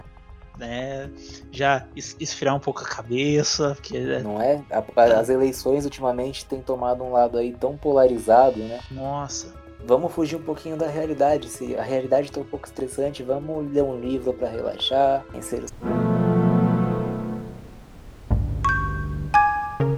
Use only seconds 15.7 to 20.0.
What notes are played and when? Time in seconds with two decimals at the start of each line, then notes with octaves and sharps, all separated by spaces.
15.83 B2 D#3 F3 F#3 A3 B3
18.31 A1 D2 G2
18.65 C#6 G6
19.34 G#5 D6 G#6
19.80 C#3 A#4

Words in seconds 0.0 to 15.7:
né? Já esfriar um pouco a cabeça. Porque... Né? Não é? As eleições ultimamente têm tomado um lado aí tão polarizado, né? Nossa. Vamos fugir um pouquinho da realidade. Se a realidade está um pouco estressante, vamos ler um livro para relaxar, vencer os